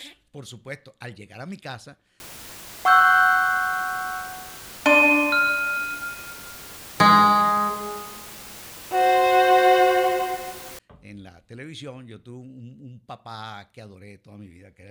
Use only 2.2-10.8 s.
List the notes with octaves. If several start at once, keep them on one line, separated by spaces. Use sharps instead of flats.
F#5 C#6 E6 F#6 G6
D4 C6 D#7
F6
G#3
F#4 C5